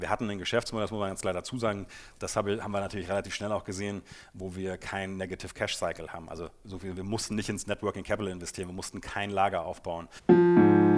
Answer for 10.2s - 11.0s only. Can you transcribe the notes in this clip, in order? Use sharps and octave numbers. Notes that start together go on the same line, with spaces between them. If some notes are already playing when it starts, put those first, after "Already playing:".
F3
G#2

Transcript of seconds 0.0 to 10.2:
Wir hatten ein Geschäftsmodell, das muss man ganz klar dazu sagen, das haben wir natürlich relativ schnell auch gesehen, wo wir kein Negative Cash Cycle haben. Also so viel, wir mussten nicht ins Networking Capital investieren, wir mussten kein Lager aufbauen.